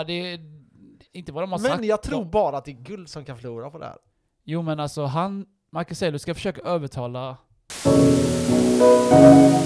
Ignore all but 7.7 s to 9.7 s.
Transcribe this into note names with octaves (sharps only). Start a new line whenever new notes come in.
F#1 E2 B2 A4 C#5
B1 B2
B4 D#5
F#1 F#2 C#3 E3 D#5 F#5
D#5 F#5
D#5 F#5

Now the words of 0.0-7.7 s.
ja, det inte vad de har Men sagt. jag tror bara att det är guld som kan förlora på det här. Jo men alltså han, Michael Saylor ska försöka övertala